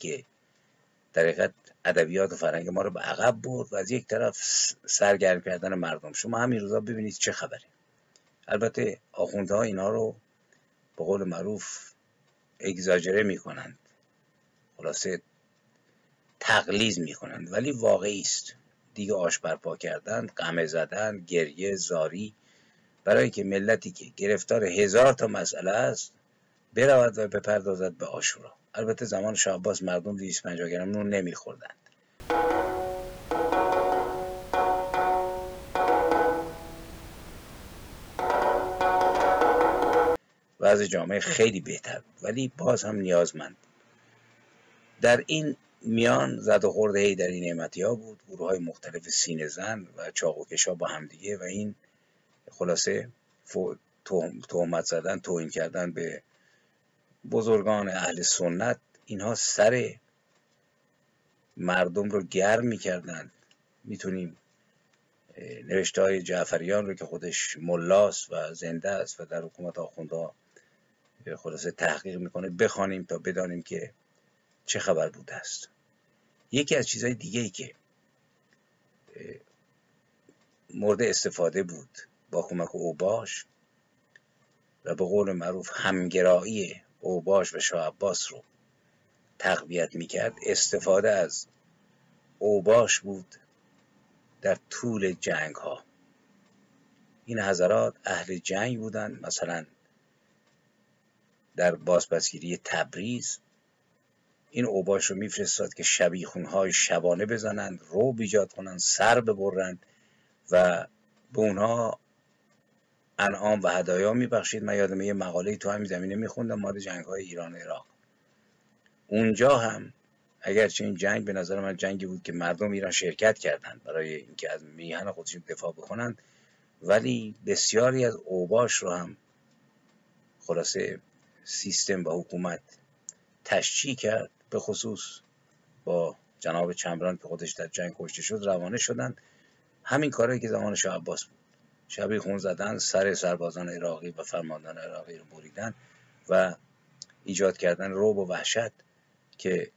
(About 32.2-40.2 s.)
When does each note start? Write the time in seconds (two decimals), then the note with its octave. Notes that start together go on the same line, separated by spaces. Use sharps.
32.30 E3
32.50 F#3
33.31 E3
33.52 F#3
33.72 F#3
33.92 F#3
34.53 F#3
34.94 F#3
35.75 F#3
35.88 E3
36.11 E3
38.19 F#3
38.30 G3
38.42 F#3
38.81 F#3
39.01 F#3
39.15 G3
39.20 F#3
39.41 E3
39.61 F#3
39.82 E3
39.93 E3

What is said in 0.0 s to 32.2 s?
که در ادبیات و فرهنگ ما رو به عقب برد و از یک طرف سرگرم کردن مردم. شما همین روزا ببینید چه خبره. البته آخوندها اینا رو به قول معروف اگزاجره می‌کنند. خلاصه تقلیز می‌کنند. ولی واقعی است. دیگه آش برپا کردن قمه زدن گریه زاری. برای که ملتی که گرفتار هزار تا مسئله است برود و بپردازد به آشورا. البته زمان شاه مردم 250 گرم نون نمیخوردند.